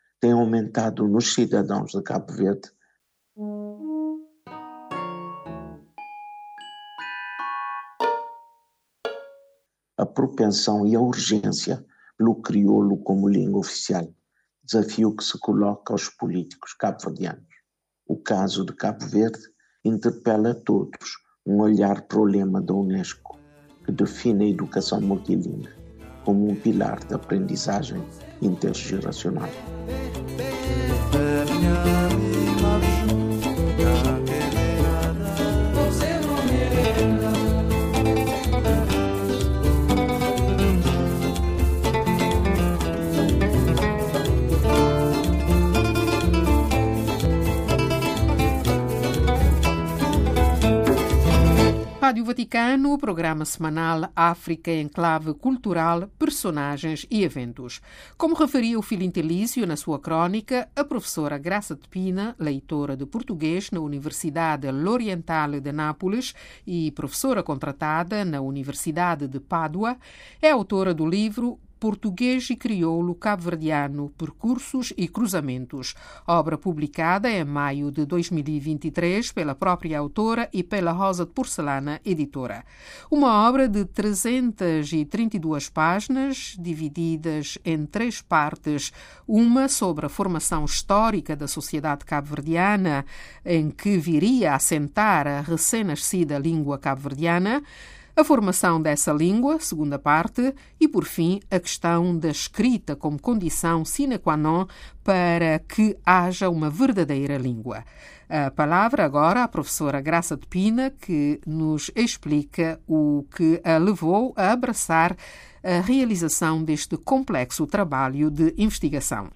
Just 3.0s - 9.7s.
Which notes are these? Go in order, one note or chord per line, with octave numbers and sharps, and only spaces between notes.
G#3
D#4
B3 D#4
D3 F3 A#4 C#5 F5
D2 E3
G#5
G#6 F#7
B5 F#6 G6 A6 B6 D#7
G#5 B5 C#6 F#6
A#4 D5 A#5
A#4 C#5